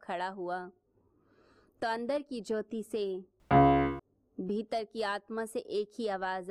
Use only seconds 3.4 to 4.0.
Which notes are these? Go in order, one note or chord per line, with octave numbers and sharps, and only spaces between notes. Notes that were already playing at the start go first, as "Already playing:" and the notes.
C#2